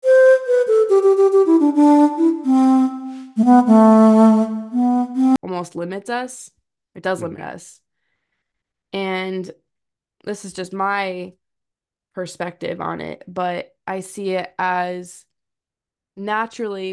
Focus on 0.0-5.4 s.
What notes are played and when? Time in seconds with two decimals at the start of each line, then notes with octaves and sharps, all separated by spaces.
0.05 C5
0.47 B4
0.68 A4
0.90 G4
1.03 G4
1.17 G4
1.32 G4
1.46 E4
1.60 D4
1.75 D4
2.18 E4
2.45 C4
3.37 A3
3.45 B3
3.67 A3
4.72 B3
5.16 C4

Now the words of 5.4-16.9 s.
almost limits us. It does limit Mhm. us. And this is just my perspective on it, but I see it as naturally